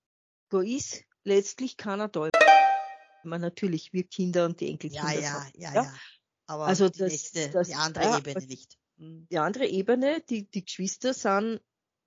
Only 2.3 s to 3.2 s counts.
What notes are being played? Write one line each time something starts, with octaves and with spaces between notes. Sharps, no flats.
E5
D#5
G5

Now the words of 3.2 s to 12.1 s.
Meine, natürlich, wir Kinder und die Enkelkinder. Ja, ja, ja, ja, ja. Aber also die, das, nächste, das, die andere ja, Ebene nicht. Hm. Die andere Ebene, die, die Geschwister sind,